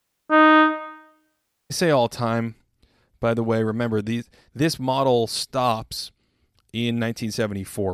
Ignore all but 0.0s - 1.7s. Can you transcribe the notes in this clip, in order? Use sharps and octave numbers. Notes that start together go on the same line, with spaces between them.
D#4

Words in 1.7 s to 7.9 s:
say all time, by the way, remember these this model stops in 1974